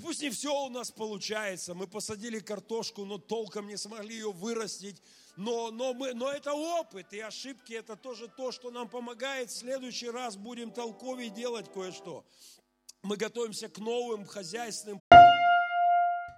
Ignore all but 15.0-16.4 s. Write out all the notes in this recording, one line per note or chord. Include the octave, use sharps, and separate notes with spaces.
F5